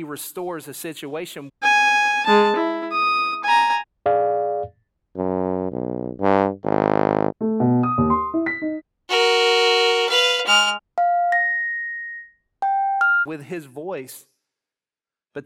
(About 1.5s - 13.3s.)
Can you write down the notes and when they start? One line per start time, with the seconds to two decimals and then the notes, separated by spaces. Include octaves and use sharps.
1.63 G#5
2.26 G#3 A5
2.55 E4
2.92 D#6
3.44 G#5 A#5
4.06 G#4 D5 F5
5.16 F#2
5.72 B1
6.21 G2
6.64 G#1
7.41 A3
7.60 B2
7.83 D#6
7.98 D#2
8.10 C6
8.34 E4
8.46 B6
8.62 D#4
9.09 F#4 A#4
10.09 B4 F5
10.46 G#3 F6
10.98 F5
11.32 A#6
12.62 G5
13.01 F6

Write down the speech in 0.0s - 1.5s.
restores a situation